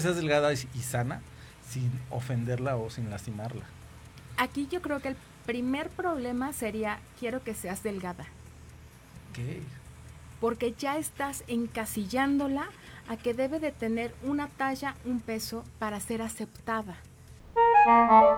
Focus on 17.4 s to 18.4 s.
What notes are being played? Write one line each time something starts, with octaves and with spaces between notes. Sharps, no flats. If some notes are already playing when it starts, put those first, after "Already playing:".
A#4
G#5
A#3
A3
D5